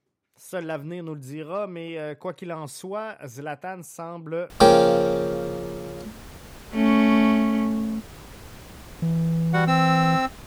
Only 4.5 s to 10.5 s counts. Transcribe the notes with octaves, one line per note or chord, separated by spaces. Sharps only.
C#3 F3 A#3 G5
A3 C#4
E3
G3 F#4 F#5
C4 E6